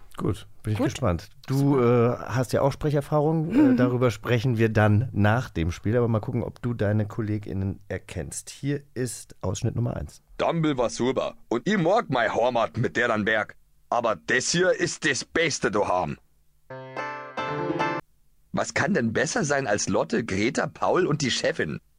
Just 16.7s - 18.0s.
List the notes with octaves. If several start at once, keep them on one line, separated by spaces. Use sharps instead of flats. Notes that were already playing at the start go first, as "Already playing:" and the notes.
Already playing: C3
D4 A4 C5
C3 D4 A4 C5
D3
F3
E3
C3 D4 A4 C5